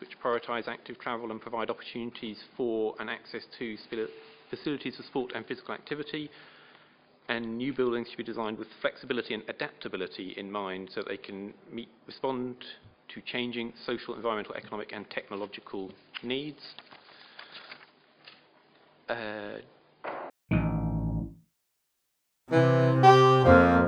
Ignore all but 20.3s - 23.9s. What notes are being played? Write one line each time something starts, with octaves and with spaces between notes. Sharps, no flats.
A1 D#3
C3 E3
G4
F2 F3 A#3